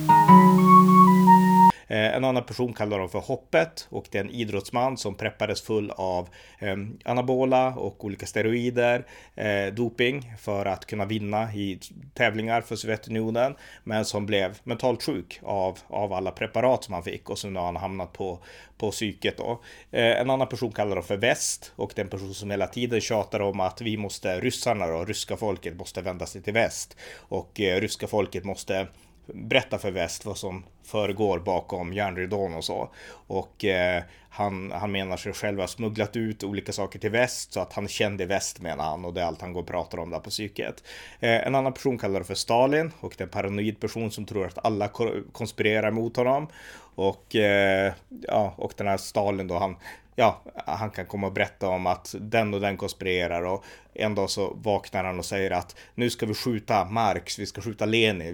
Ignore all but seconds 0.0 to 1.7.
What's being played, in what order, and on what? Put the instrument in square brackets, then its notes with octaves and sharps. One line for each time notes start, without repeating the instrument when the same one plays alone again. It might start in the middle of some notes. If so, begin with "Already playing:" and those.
Already playing: [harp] D#3
[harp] G#3 [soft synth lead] A#5
[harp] F#3 [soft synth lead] B5
[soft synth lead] C#6
C#6
B5
A#5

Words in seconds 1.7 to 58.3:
Eh, en annan person kallar dem för Hoppet och det är en idrottsman som preppades full av ehm, anabola och olika steroider, doping för att kunna vinna i tävlingar för Sovjetunionen, men som blev mentalt sjuk av, av alla preparat som han fick och så nu har han hamnat på, på psyket då. En annan person kallar dem för Väst och det är en person som hela tiden tjatar om att vi måste, ryssarna och ryska folket måste vända sig till väst. Och eh, ryska folket måste berätta för väst vad som föregår bakom järnridån och så. Och eh, han, han menar sig själv ha smugglat ut olika saker till väst så att han kände väst menar han och det är allt han går och pratar om där på psyket. Eh, en annan person kallar det för Stalin och det är en paranoid person som tror att alla konspirerar mot honom. Och, eh, ja, och den här Stalin då, han ja, han kan komma och berätta om att den och den konspirerar och en dag så vaknar han och säger att nu ska vi skjuta Marx, vi ska skjuta Lenin,